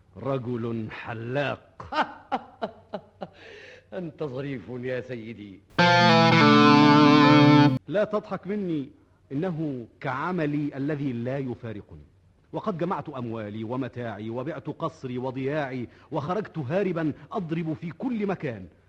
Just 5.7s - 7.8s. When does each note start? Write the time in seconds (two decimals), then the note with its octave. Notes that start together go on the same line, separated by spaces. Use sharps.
5.79 B2 F3
5.99 A3
6.09 E3
6.20 B2
6.32 E3
6.40 D3 A3
6.62 C4
6.82 E3
7.03 C4
7.24 C3
7.44 C4